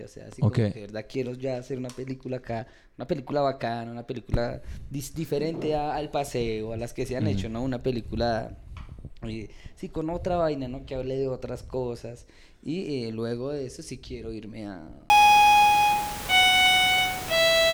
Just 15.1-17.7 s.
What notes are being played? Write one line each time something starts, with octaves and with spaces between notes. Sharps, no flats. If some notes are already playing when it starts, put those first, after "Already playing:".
Already playing: G#5
F#5
E5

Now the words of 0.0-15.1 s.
O sea, así Ok. como que de verdad quiero ya hacer una película acá, una película bacana, una película diferente a- al paseo, a las que se han hecho, ¿no? Una película, eh, sí, con otra vaina, ¿no? Que hable de otras cosas. Y eh, luego de eso sí quiero irme a...